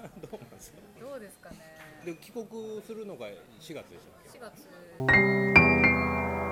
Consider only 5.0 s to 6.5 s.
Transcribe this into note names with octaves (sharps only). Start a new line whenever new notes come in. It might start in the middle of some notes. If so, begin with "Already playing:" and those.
Already playing: C3
A#6
G3 C7
E2 D7
C7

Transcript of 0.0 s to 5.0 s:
どうなんですかどうですかね。で帰国するのが4月でしたっけ？4月